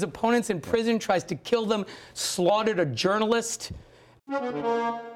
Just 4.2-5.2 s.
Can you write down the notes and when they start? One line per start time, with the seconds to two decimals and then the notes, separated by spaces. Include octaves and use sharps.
4.30 C#4
4.40 B3
4.51 D3
4.61 A#3